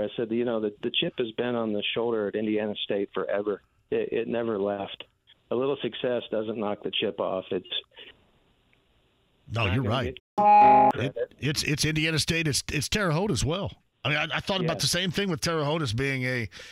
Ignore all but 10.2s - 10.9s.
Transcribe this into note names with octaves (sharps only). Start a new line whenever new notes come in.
G#3
C3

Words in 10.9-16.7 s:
It, it's it's Indiana State. It's it's Terre Haute as well. I mean, I, I thought yeah. about the same thing with Terre Haute as being a,